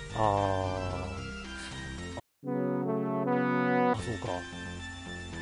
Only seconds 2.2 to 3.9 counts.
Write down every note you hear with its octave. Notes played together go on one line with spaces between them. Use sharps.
C#3 F#3 B3
A3
B3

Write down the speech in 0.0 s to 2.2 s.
あー。